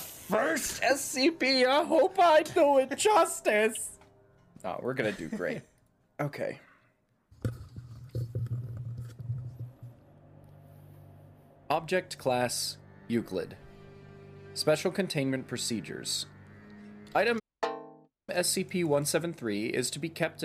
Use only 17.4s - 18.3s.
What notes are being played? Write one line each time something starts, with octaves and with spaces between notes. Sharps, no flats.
D#3 A3 C4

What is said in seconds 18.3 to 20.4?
SCP 173 is to be kept